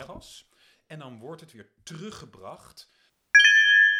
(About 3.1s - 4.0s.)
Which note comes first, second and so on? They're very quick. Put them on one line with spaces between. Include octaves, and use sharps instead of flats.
G#6 G7 A6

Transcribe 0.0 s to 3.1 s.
gas. En dan wordt het weer teruggebracht